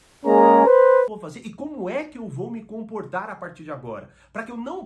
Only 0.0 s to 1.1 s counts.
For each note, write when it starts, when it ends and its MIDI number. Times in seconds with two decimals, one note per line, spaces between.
0.25 0.65 56
0.25 0.65 58
0.25 0.65 61
0.25 0.65 68
0.25 0.65 70
0.25 0.65 82
0.66 1.02 71
0.66 1.02 72